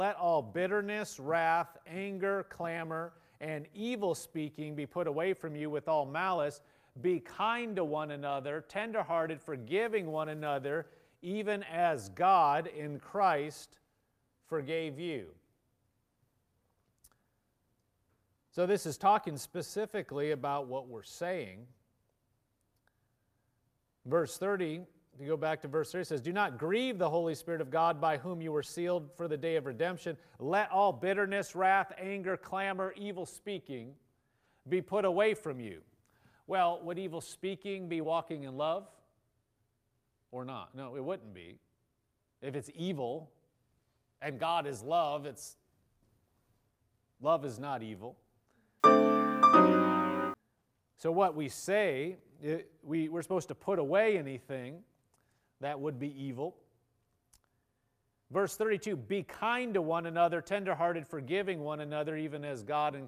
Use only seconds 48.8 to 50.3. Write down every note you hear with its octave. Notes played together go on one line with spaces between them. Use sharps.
D3 A3 C4 D6
D6
G2 F#3 C4 D#4 D#6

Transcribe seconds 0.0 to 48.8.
Let all bitterness, wrath, anger, clamor, and evil speaking be put away from you with all malice. Be kind to one another, tenderhearted, forgiving one another, even as God in Christ forgave you. So, this is talking specifically about what we're saying Verse 30, if you go back to verse 30, it says, Do not grieve the Holy Spirit of God by whom you were sealed for the day of redemption. Let all bitterness, wrath, anger, clamor, evil speaking be put away from you. Well, would evil speaking be walking in love or not? No, it wouldn't be. If it's evil and God is love, it's love is not evil.